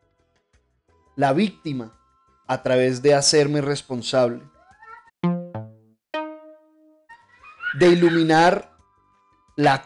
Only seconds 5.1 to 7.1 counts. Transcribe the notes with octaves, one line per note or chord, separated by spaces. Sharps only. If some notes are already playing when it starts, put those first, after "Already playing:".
F3
A2
D#4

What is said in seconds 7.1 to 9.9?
De iluminar la